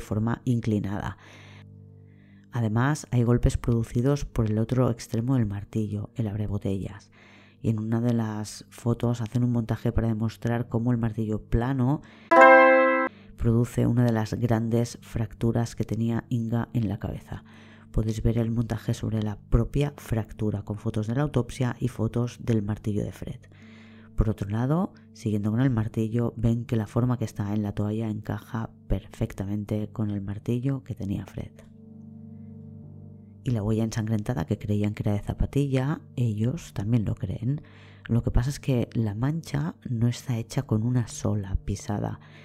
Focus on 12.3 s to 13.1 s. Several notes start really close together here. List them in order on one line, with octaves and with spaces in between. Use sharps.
E4 C4 C5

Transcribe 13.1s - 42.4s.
produce una de las grandes fracturas que tenía Inga en la cabeza. Podéis ver el montaje sobre la propia fractura con fotos de la autopsia y fotos del martillo de Fred. Por otro lado, siguiendo con el martillo, ven que la forma que está en la toalla encaja perfectamente con el martillo que tenía Fred. Y la huella ensangrentada que creían que era de zapatilla, ellos también lo creen. Lo que pasa es que la mancha no está hecha con una sola pisada.